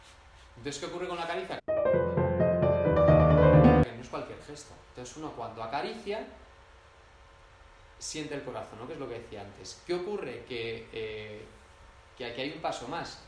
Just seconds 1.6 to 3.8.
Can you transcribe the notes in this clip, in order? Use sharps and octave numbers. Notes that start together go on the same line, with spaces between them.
D#5
D5
C5
F2 B4
F2 C5
F2 D#5
F2 D5
D#2 B4
D5
D#2 D#5
D5
D3 D5
B4
C5
D#2 D4
B3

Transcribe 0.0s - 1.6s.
Entonces, ¿qué ocurre con la caricia?